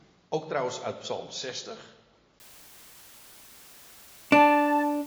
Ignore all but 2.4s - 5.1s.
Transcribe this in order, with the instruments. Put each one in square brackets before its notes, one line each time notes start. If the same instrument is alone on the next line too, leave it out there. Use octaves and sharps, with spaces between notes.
[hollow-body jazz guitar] D4 [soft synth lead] A5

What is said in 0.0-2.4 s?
Ook trouwens uit psalm 60.